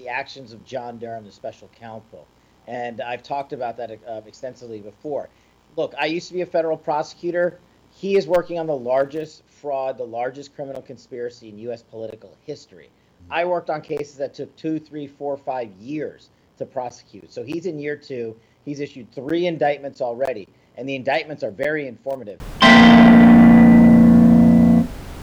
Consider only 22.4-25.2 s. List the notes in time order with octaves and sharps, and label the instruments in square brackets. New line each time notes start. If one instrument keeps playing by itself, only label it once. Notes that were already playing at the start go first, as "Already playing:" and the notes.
[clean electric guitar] F2 A3 A#3 E5 G5 C6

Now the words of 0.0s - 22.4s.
the actions of John Durham, the special counsel. And I've talked about that uh, extensively before. Look, I used to be a federal prosecutor. He is working on the largest fraud, the largest criminal conspiracy in U.S. political history. I worked on cases that took two, three, four, five years to prosecute. So he's in year two. He's issued three indictments already, and the indictments are very informative.